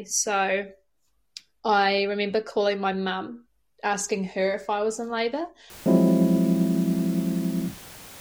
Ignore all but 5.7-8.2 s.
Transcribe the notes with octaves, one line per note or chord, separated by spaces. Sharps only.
F3 F#3 G#3 C4 E4